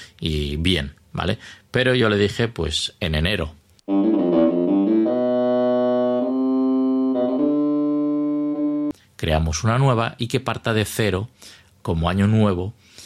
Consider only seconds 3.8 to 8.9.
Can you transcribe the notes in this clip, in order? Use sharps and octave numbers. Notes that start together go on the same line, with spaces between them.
G2
A2
G2
F2
E2
F2
G2
A2
B2
C3
B2
C3
D3
D3